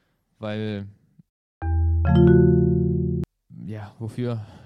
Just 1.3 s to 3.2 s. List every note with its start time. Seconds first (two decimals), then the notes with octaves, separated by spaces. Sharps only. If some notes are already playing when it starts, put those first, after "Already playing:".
1.62 E2
2.05 C#3 F3 A3
2.15 F4
2.27 F#4